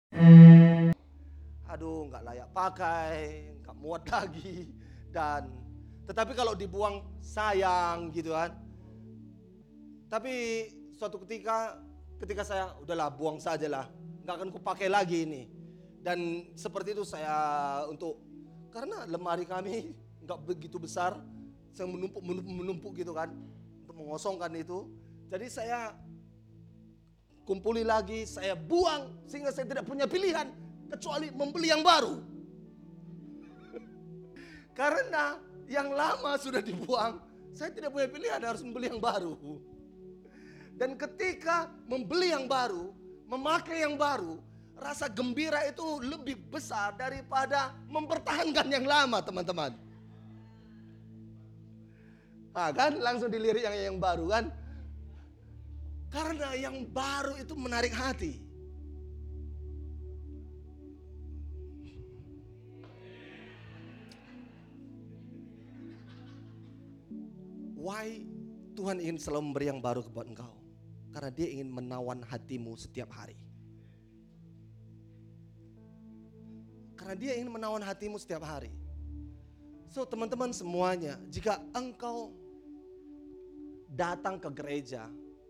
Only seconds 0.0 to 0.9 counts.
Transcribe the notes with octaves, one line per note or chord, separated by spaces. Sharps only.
E3